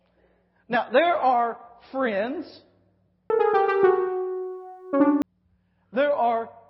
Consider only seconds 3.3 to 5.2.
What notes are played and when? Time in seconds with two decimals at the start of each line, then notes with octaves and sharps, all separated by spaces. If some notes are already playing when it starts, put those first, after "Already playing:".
Already playing: A4 A#4
3.39 G#4
3.53 G4
3.68 G4
3.83 F#4
4.93 C#4
5.00 D4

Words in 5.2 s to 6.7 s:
there are